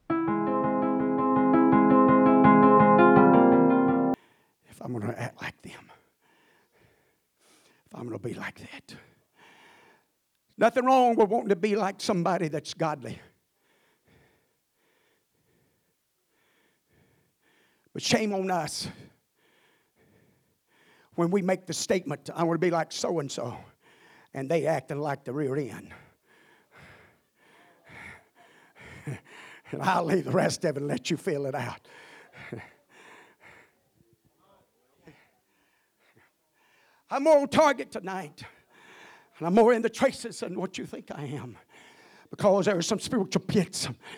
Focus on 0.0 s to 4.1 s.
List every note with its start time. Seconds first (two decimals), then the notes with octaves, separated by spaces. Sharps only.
0.10 E4
0.27 G#3
0.47 C4
0.64 G#3
0.82 E4
0.99 G#3
1.18 C4
1.36 G#3
1.53 E4
1.72 G#3
1.90 C4
2.08 G#3
2.26 E4
2.44 G#3
2.62 C4
2.79 G#3
2.98 F4
3.16 G3
3.33 A#3
3.52 G3
3.70 F4
3.88 G3